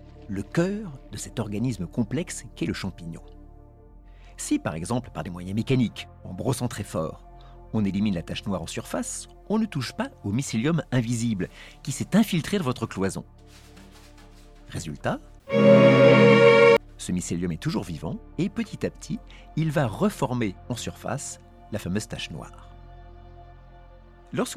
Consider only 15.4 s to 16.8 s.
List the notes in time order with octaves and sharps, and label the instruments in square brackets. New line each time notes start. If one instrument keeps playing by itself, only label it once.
[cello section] C3 E3 G#3 C#4 A#4 C#5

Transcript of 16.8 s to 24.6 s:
ce mycélium est toujours vivant et petit à petit, il va reformer en surface la fameuse tache noire. Lorsque